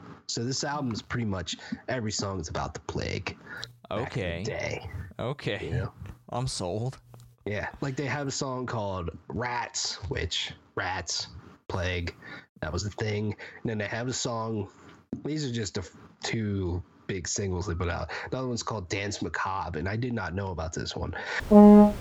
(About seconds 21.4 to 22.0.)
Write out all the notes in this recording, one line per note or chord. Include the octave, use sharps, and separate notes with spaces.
G#3